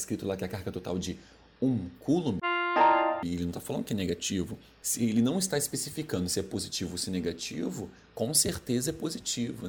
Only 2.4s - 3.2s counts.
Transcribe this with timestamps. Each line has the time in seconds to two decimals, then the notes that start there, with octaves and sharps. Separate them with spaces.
2.43 F4
2.76 E4 D5 D#5 G5 A5 A#5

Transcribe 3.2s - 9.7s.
ele não está falando que é negativo. Se ele não está especificando se é positivo ou se é negativo, com certeza é positivo,